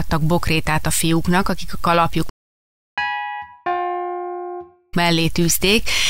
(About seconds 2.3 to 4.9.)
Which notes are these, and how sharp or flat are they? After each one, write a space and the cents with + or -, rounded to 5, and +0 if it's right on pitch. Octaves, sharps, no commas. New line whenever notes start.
G#5 +0 B5 -25
F4 +30 G5 +0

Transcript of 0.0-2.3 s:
adtak bokrétát a fiúknak, akik a kalapjuk